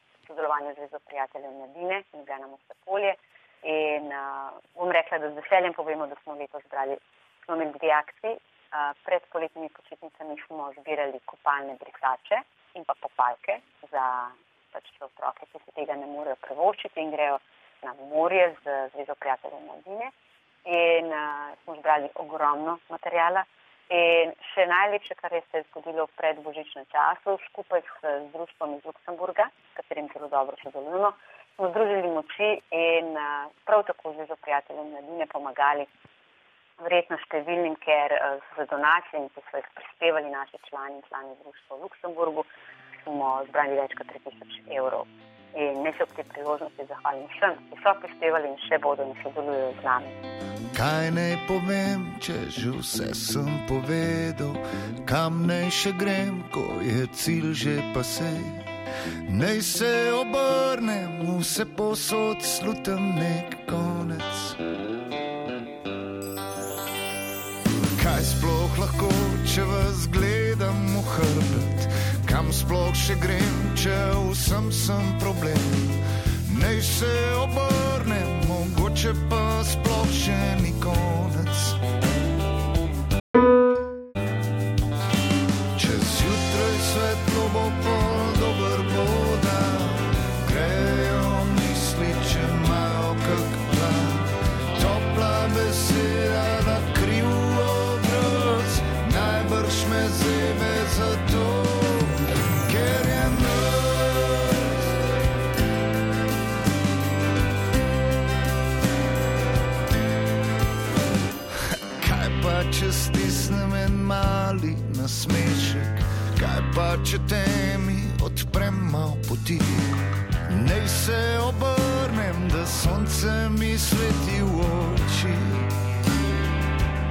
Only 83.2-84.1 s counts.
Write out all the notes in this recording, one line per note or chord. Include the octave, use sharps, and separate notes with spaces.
B3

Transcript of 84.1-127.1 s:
Čez jutraj svetlo bo pol, dober bo dan, grejo misli, če imajo kak plan. Topla beseda na kriv stisnem en mali nasmešek, kaj pa če temi odprem malo poti. Naj se obrnem, da sonce mi sveti v oči.